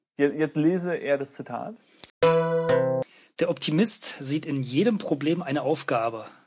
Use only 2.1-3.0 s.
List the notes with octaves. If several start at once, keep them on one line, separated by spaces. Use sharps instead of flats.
E3 B4
C3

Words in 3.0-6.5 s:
Der Optimist sieht in jedem Problem eine Aufgabe.